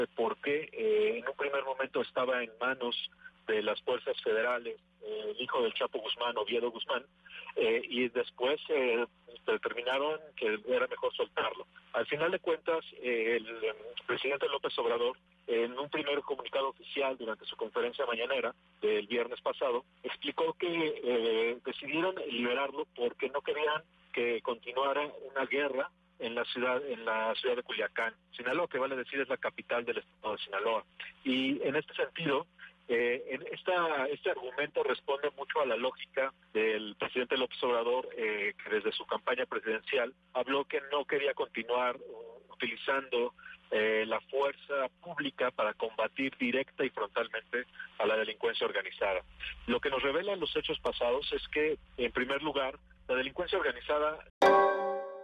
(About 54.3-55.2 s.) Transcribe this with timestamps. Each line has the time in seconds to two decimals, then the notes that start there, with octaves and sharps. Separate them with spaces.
54.42 G3 C#5 G5 C#6 G6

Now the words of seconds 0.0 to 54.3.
de por qué en un primer momento estaba en manos de las fuerzas federales, eh, el hijo del Chapo Guzmán, Oviedo Guzmán, eh, y después eh, determinaron que era mejor soltarlo. Al final de cuentas, el presidente López Obrador, en un primer comunicado oficial durante su conferencia mañanera del viernes pasado, explicó que decidieron liberarlo porque no querían que continuara una guerra en la ciudad en la ciudad de Culiacán. Sinaloa, que vale decir es la capital del estado de Sinaloa. Y en este sentido, eh, esta, este argumento responde mucho a la lógica del presidente López Obrador, eh, que desde su campaña presidencial habló que no quería continuar utilizando eh, la fuerza pública para combatir directa y frontalmente a la delincuencia organizada. Lo que nos revelan los hechos pasados es que, en primer lugar, la delincuencia organizada